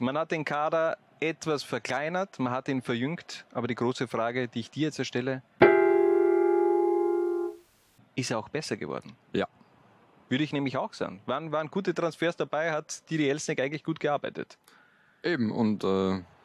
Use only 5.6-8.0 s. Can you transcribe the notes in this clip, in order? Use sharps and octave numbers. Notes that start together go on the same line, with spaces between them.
F4 G4 G#4 E5